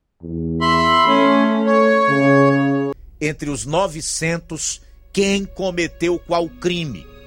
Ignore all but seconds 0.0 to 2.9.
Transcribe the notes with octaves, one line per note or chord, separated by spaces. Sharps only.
E2
E5 B5 C6
A3 C#4
C#5
C#3